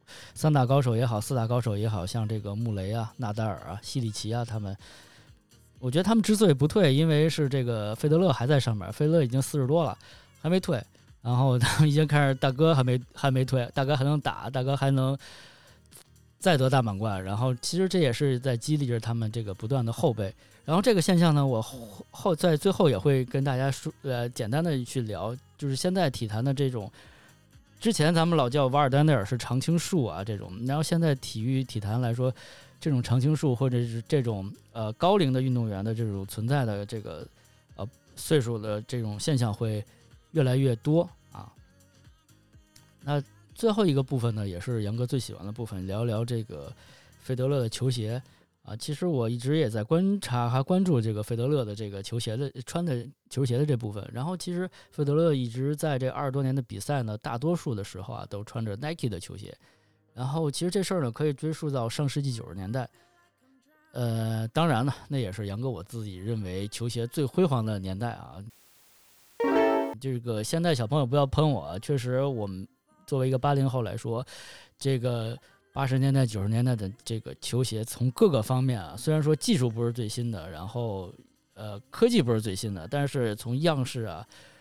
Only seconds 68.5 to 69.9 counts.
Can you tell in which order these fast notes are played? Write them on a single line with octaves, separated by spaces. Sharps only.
A#4 C#4 G4 E4 A4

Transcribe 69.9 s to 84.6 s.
这个现在小朋友不要喷我，确实我们。作为一个八零后来说，这个八十年代、九十年代的这个球鞋，从各个方面啊，虽然说技术不是最新的，然后呃科技不是最新的，但是从样式啊、